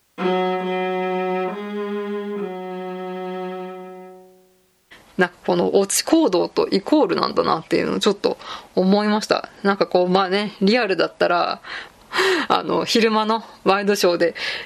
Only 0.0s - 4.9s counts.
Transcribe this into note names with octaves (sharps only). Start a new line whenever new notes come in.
F#3
F#3
G#3
F#3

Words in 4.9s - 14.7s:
なんかこの落ち行動とイコールなんだなっていうのをちょっと思いました。なんかこう、まあね、リアルだったら、あの、昼間のワイドショーで、